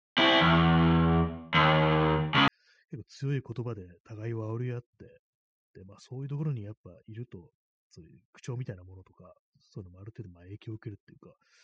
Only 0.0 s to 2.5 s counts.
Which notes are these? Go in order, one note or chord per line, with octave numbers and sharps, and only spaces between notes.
C4 E4
E2
D#2
C#2 C#3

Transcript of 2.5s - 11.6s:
結構強い言葉で互いを煽り合って、で、まあそういうところにやっぱいると、そういう口調みたいなものとか、そういうのもある程度まあ影響を受けるっていうか、